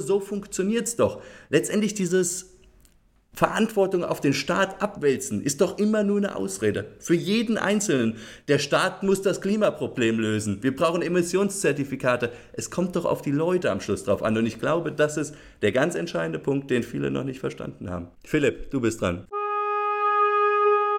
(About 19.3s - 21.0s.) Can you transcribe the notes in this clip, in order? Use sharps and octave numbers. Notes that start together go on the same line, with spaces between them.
G#4
G#4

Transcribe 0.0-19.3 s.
so funktioniert's doch. Letztendlich dieses Verantwortung auf den Staat abwälzen, ist doch immer nur eine Ausrede. Für jeden Einzelnen. Der Staat muss das Klimaproblem lösen. Wir brauchen Emissionszertifikate. Es kommt doch auf die Leute am Schluss drauf an. Und ich glaube, das ist der ganz entscheidende Punkt, den viele noch nicht verstanden haben. Philipp, du bist dran.